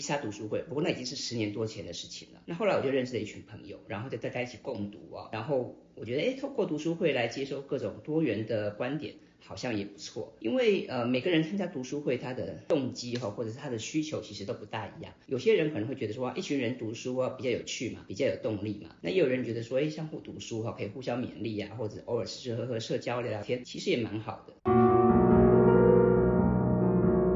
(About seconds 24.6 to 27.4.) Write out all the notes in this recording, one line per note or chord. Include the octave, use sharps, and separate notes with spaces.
A#2 F#4
A#2
B1
B1 G#4
F3 A#4
A#4
F3 B4
F3
B1
B1
B1
F3
B1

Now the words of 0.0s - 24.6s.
沙读书会，不过那已经是十年多前的事情了。那后来我就认识了一群朋友，然后就大家一起共读啊，然后我觉得，哎，透过读书会来接收各种多元的观点。好像也不错，因为呃每个人参加读书会，他的动机哈，或者是他的需求其实都不大一样。有些人可能会觉得说，一群人读书啊比较有趣嘛，比较有动力嘛。那也有人觉得说，哎，相互读书哈，可以互相勉励啊，或者偶尔吃吃喝喝、社交聊聊天，其实也蛮好的。